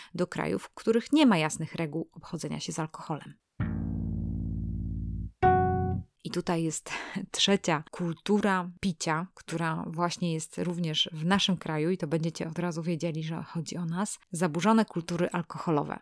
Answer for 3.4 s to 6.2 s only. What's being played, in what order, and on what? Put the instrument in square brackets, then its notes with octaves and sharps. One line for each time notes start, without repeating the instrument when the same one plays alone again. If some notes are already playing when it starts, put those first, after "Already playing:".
[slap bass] A1 F#2
[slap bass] E1 F#2 C#3 [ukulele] F#4